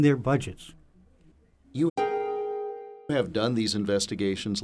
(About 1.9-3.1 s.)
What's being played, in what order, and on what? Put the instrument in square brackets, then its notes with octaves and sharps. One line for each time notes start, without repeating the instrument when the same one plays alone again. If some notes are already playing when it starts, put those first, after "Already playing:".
[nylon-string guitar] G#4 A#4 G5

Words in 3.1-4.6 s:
have done these investigations,